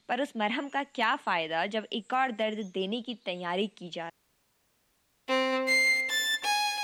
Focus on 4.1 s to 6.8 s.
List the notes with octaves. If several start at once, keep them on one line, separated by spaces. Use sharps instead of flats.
C4
C7
A6
G#5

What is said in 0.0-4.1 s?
पर उस मरहम का क्या फ़ायदा जब एक और दर्द देने की तैयारी की जा